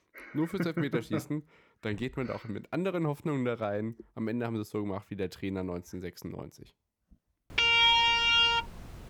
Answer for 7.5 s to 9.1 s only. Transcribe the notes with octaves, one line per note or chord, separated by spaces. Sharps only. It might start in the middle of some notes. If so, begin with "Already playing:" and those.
A#4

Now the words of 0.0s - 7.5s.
nur fürs Elfmeterschießen, dann geht man auch mit anderen Hoffnungen da rein. Am Ende haben sie es so gemacht wie der Trainer 1996.